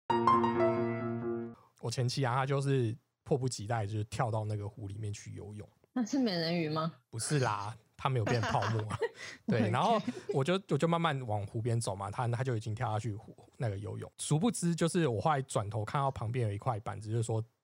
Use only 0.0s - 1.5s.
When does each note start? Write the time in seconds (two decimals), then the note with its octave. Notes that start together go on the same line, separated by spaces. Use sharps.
0.10 A#2 A#5
0.27 C6
0.32 A#2
0.43 A#5
0.55 A#2 E5
0.77 A#2
1.00 A#2
1.22 A#2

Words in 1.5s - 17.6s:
我前妻啊，她就是迫不及待，就是跳到那个湖里面去游泳。那是美人鱼吗？不是啦。它没有变泡沫。啊，对，然后我就我就慢慢往湖边走嘛，他他就已经跳下去湖那个游泳，殊不知就是我后来转头看到旁边有一块板子，就是说